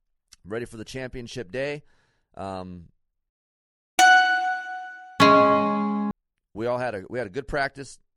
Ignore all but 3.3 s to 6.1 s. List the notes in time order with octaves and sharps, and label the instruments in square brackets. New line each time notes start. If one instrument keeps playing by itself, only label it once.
[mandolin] F#5
[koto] G#3 C#4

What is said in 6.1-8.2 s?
we all had a we had a good practice.